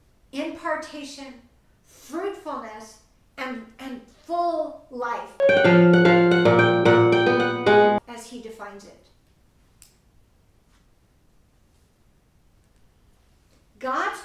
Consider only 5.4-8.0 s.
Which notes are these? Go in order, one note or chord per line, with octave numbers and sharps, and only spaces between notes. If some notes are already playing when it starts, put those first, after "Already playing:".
Already playing: C#5
G5
F#5
F3 F5
F#5
F3 F5
F#5
A#2
G5
A#2 F#5
G5
B3
F#5
G#3 F#5